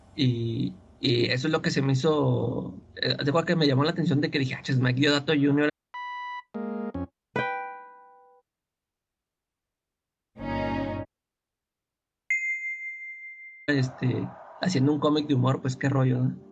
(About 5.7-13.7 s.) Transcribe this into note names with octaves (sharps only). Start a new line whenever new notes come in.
B5
G#3 A#3
F2 C#4
B4 G5
G1 A#2 C#4 D#4
C7